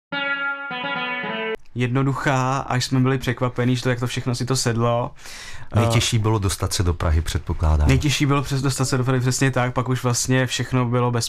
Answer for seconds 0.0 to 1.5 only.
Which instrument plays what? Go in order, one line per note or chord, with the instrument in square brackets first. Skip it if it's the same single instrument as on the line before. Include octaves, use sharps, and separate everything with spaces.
[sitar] C#4
B3
C#4
B3
G#3
A3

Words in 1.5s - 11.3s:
jednoduchá, až jsme byli překvapení, že to, jak to všechno si to sedlo. Nejtěžší bylo dostat se do Prahy, předpokládám. Nejtěžší bylo přes dostat se do Prahy, přesně tak, pak už vlastně všechno bylo bez